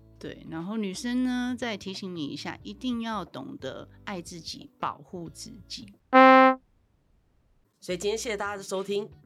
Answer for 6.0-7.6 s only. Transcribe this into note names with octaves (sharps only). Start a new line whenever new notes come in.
C4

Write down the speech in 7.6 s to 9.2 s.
所以今天谢谢大家的收听，